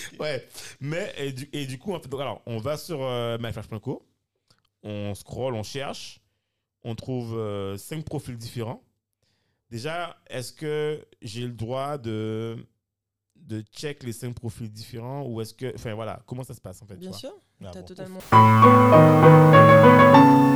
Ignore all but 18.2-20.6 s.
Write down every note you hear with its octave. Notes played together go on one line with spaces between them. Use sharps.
A2 B5
B3 C#6
D#3 D#5
D#3 B4
A2 C#5
C#5
B3 B4
C#5
C#3 A5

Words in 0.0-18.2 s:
Ouais. Mais, et du, et du coup, en fait, donc, alors, on va sur euh, myflash.co, on scroll, on cherche, on trouve euh, cinq profils différents. Déjà, est-ce que j'ai le droit de, de check les cinq profils différents ou est-ce que. Enfin, voilà, comment ça se passe en fait Bien sûr, Ah, tu as bon, totalement